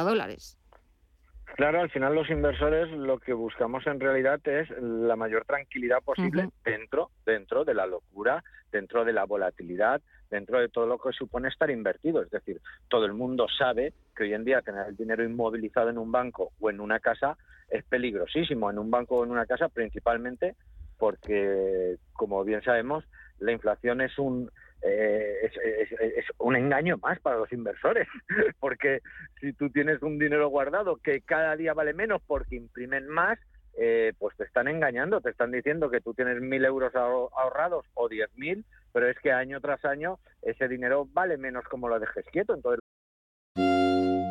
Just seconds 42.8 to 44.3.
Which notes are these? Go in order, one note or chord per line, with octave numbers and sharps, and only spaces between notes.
F#2 F5